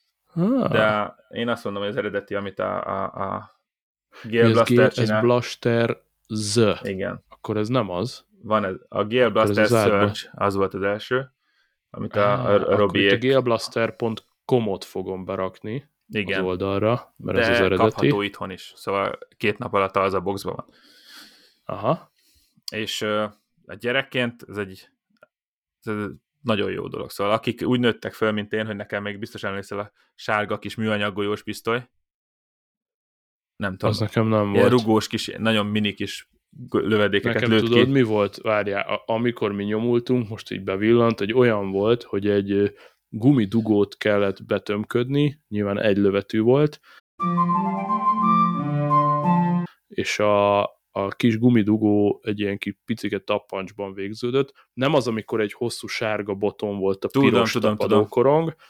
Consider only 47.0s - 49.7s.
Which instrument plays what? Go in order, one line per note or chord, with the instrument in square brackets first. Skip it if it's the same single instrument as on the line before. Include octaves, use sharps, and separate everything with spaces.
[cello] F3 [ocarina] D6
[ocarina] C6
[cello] G3 [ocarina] A5
[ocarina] F5
G5
[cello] A3 [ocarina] C6
[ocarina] C6
[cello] F3 [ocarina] D6
[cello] D3
[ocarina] C6
[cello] F3 [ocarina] A5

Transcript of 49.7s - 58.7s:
és a, a kis gumidugó egy ilyen kis picike tappancsban végződött. Nem az, amikor egy hosszú sárga boton volt a tudom, piros tudom, tapadókorong, tudom.